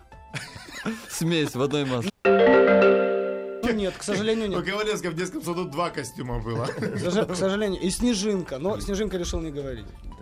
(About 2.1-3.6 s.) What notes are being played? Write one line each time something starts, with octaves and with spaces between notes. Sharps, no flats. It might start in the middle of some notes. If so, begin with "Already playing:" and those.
G3 G4 C5
A#4 D5
C4
G4 C5
G3 A#4 D5
G4 C5